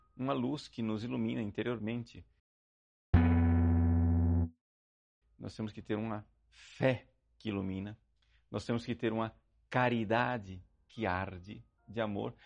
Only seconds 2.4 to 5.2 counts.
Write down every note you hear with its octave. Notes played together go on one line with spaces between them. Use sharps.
F2 B3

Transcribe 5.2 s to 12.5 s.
Nós temos que ter uma fé que ilumina. Nós temos que ter uma caridade que arde de amor.